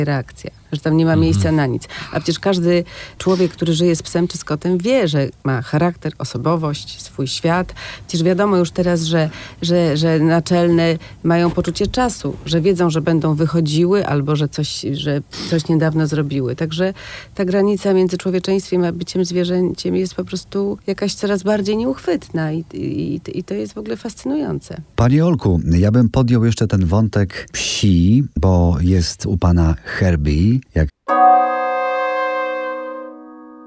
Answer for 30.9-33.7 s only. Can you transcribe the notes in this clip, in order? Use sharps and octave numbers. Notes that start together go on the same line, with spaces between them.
B3 D#4 C5 C#5